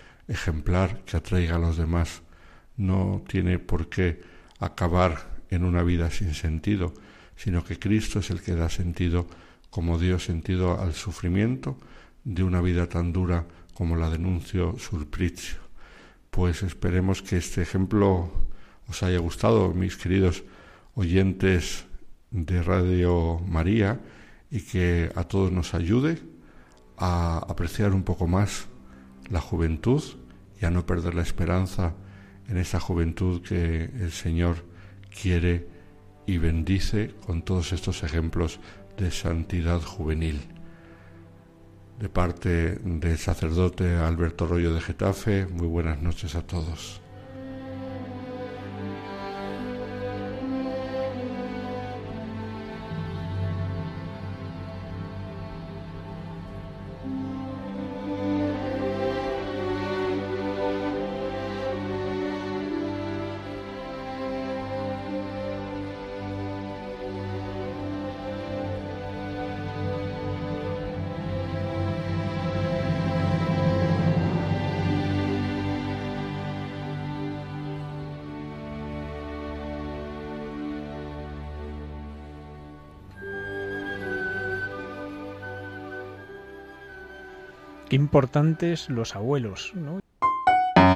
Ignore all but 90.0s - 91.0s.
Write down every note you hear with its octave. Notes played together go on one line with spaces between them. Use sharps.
C6
F#5
F#2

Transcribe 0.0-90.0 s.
ejemplar que atraiga a los demás. No tiene por qué acabar en una vida sin sentido, sino que Cristo es el que da sentido, como dio sentido al sufrimiento de una vida tan dura como la denuncio Sulpricio. Pues esperemos que este ejemplo os haya gustado, mis queridos oyentes de Radio María, y que a todos nos ayude a apreciar un poco más la juventud y a no perder la esperanza en esa juventud que el Señor quiere y bendice con todos estos ejemplos de santidad juvenil de parte del sacerdote Alberto Rollo de Getafe. Muy buenas noches a todos. Importantes los abuelos, ¿no?